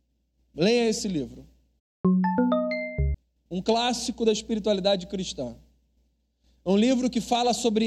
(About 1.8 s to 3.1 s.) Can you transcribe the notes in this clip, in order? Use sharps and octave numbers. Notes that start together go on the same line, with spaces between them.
F#3
A5
B3
D#5
C7
C#2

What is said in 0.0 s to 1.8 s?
Leia esse livro.